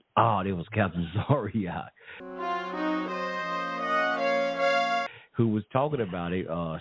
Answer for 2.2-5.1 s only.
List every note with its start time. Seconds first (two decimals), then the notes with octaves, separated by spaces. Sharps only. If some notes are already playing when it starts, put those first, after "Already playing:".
Already playing: F#3 C4
2.38 F4
2.74 D#4 F#4
3.11 C5 D#5
3.47 F3 A#3 C#4
3.83 D#5 F#5
4.20 C#5 F5
4.57 C#5 F5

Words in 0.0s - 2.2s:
Oh, it was Captain Zoriak